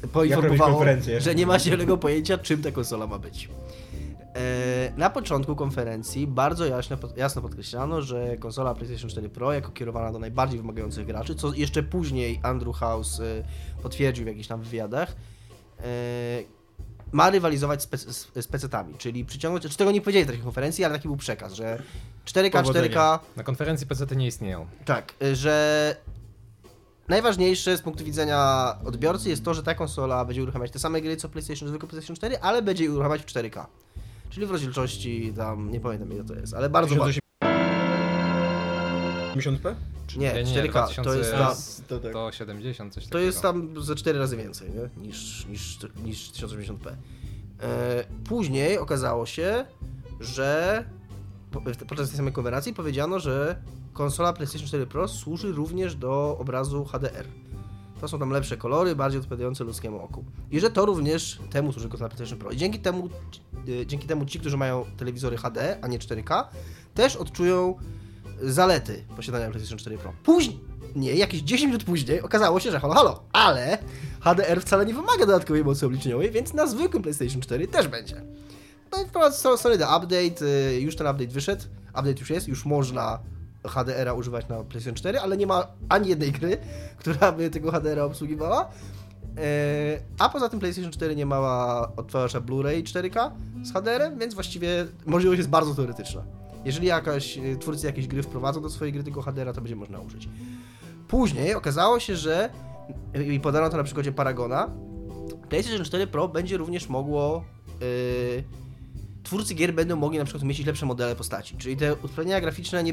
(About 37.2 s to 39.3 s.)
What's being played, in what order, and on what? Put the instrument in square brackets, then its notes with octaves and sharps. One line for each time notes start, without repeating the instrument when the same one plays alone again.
[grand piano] G#1 E4 [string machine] F2 C5 F6